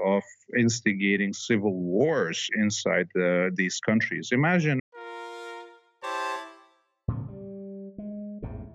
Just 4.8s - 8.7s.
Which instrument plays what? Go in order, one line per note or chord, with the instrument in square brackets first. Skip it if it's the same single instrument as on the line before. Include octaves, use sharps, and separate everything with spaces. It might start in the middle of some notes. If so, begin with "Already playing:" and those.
[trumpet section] F4 A#4
[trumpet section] E4 C#5 A5 [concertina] G4 C5
[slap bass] A2 C#3 F3 B3
G3
G#3
A1 E2 G#2 C3